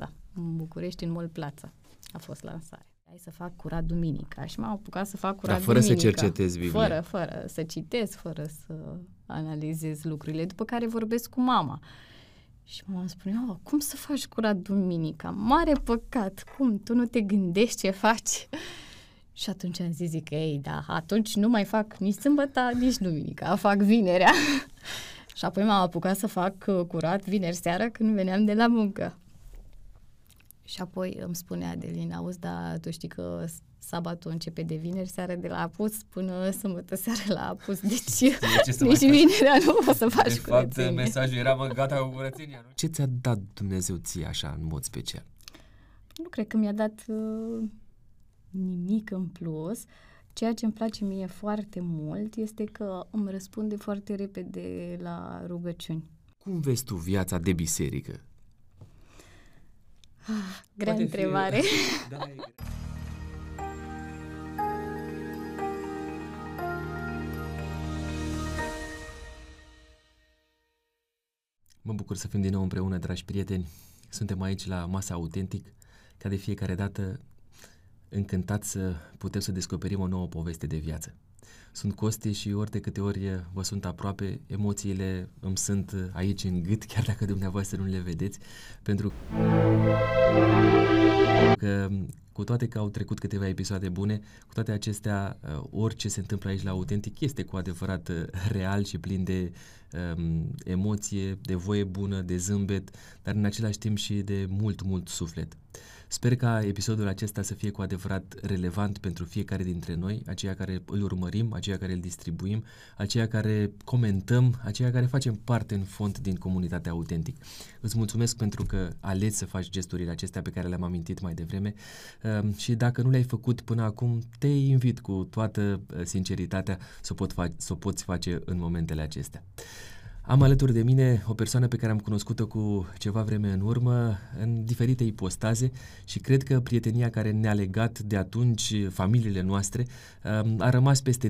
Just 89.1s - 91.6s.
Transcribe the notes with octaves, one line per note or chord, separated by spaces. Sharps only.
A2 E3 A3
C5 E5
A2 F3 A3 E4 G4
E4 G4
A2 F3 A#3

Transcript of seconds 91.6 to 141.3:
că cu toate că au trecut câteva episoade bune, cu toate acestea, uh, orice se întâmplă aici la Autentic este cu adevărat uh, real și plin de um, emoție, de voie bună, de zâmbet, dar în același timp și de mult, mult suflet. Sper ca episodul acesta să fie cu adevărat relevant pentru fiecare dintre noi, aceia care îl urmărim, aceia care îl distribuim, aceia care comentăm, aceia care facem parte în fond din comunitatea autentic. Îți mulțumesc pentru că aleți să faci gesturile acestea pe care le-am amintit mai devreme ehm, și dacă nu le-ai făcut până acum, te invit cu toată eh, sinceritatea să o, pot fa- să o poți face în momentele acestea. Am alături de mine o persoană pe care am cunoscut-o cu ceva vreme în urmă, în diferite ipostaze și cred că prietenia care ne-a legat de atunci familiile noastre um, a rămas peste